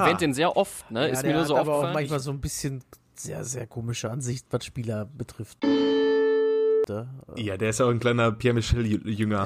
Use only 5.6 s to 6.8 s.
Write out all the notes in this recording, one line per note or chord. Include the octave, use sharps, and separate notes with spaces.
C#4 A4